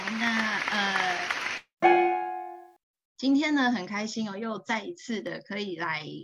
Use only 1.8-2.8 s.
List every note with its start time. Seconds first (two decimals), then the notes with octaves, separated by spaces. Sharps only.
1.82 F4 F#5 G#5